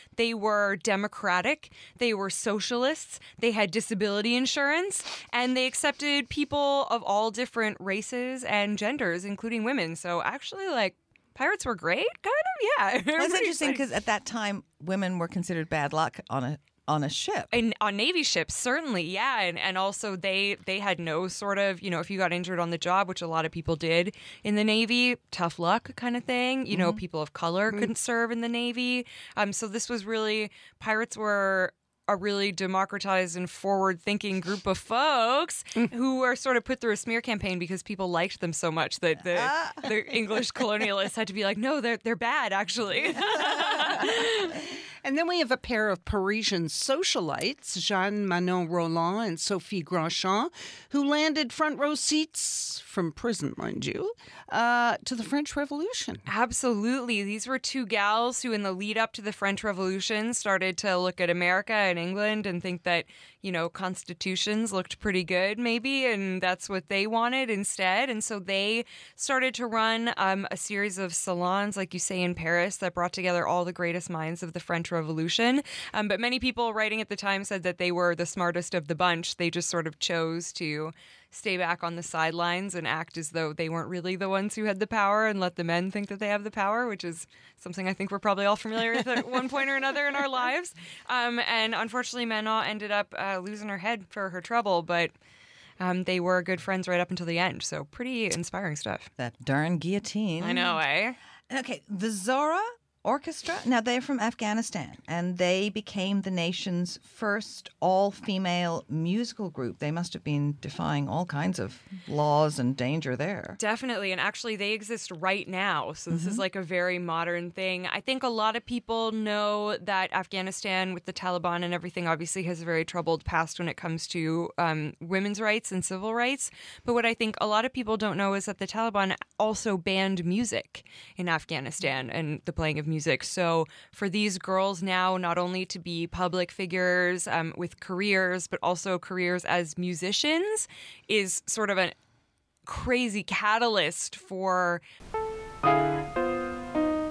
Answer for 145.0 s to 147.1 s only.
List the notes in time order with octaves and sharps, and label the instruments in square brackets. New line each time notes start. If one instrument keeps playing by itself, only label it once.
[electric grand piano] A4
[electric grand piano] D3 E4 G#4 [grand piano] F5 D#6
[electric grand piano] B3 F4 C5
[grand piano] D#4